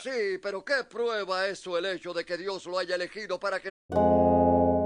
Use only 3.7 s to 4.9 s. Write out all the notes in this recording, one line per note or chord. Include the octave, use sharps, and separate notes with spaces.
F2 G#3 F#5